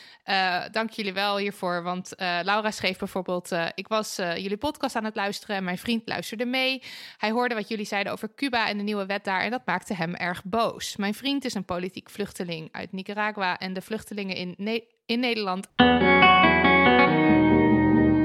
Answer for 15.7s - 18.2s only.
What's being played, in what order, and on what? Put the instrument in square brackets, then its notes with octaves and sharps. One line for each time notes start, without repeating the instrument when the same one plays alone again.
[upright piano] E2 [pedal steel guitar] B3
[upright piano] F#3 [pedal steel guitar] C#4
[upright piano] F#3 [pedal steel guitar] F#4
[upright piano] E2 [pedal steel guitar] E4
[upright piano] F#3 [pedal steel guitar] C#4
[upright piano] F#3 [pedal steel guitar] B3
[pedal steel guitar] C#4
[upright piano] D#3 [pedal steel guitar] D#4
[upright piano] E1
D#2
E1
D#2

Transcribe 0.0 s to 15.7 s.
Eh, dank jullie wel hiervoor, want eh, Laura schreef bijvoorbeeld: Ik was jullie podcast aan het luisteren en mijn vriend luisterde mee. Hij hoorde wat jullie zeiden over Cuba en de nieuwe wet daar en dat maakte hem erg boos. Mijn vriend is een politiek vluchteling uit Nicaragua en de vluchtelingen in, Ne- in Nederland